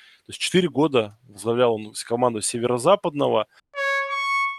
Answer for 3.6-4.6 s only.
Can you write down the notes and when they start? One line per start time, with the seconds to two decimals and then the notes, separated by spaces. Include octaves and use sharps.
3.76 C#5
4.10 C#6